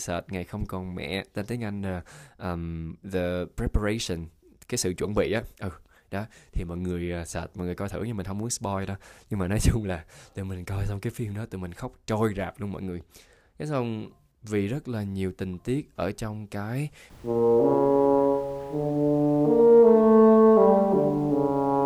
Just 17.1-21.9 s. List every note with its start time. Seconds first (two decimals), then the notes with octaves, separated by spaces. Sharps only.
17.25 A#2
17.62 C#3
18.72 D3
19.47 A#3
19.84 A3
20.57 G3
20.94 D3
21.32 C#3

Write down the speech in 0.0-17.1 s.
search ngày không còn mẹ tên tiếng anh là um, the preparation cái sự chuẩn bị á. Ừ đó. Thì mọi người uh, search mọi người coi thử nhưng mình không muốn spoil đâu. Nhưng mà nói chung là tụi mình coi xong cái phim đó tụi mình khóc trôi rạp luôn mọi người. Cái xong vì rất là nhiều tình tiết ở trong cái